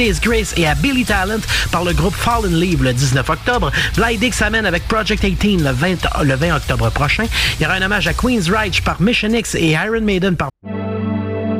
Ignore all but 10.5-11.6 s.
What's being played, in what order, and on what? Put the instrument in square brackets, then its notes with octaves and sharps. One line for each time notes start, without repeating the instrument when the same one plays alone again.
[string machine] G2 A3 E5